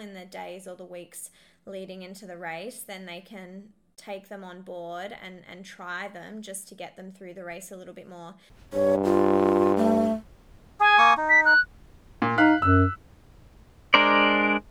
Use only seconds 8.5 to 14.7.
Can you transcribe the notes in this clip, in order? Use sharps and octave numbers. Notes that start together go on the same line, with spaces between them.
G2 C#5
F4
A3
G#4 G#5
A#3 C#6 D#6
D#4
B6
F#6
A#2
D#4 F5 F#6 B6
F#2 E6
G#3 D4 A#4 C5 D5